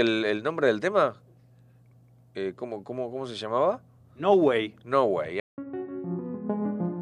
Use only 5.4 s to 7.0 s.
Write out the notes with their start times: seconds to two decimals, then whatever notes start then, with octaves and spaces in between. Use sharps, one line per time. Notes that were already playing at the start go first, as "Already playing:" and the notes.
5.58 C#4
5.73 F#4
5.88 C#4
6.04 F3
6.19 B3
6.34 G#3
6.49 G#3
6.65 D4
6.80 F3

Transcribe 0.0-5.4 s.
el, el nombre del tema? Eh, ¿cómo, cómo, ¿Cómo se llamaba? No way. No Way,